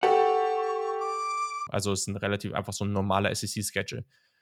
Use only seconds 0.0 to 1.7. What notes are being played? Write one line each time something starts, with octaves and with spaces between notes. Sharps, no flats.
G4 A4 F#5 C#6
D6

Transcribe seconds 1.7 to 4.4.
Also es ist ein relativ einfach so ein normaler SEC-Schedule.